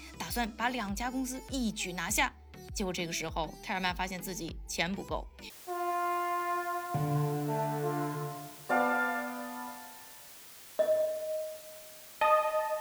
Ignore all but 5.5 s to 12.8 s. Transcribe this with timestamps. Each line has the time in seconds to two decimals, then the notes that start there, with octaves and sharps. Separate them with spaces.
5.69 F4
6.94 D3
7.48 A3
7.83 F4
8.69 B3 D5 F5 A5
10.79 D#5
12.21 D#5 A5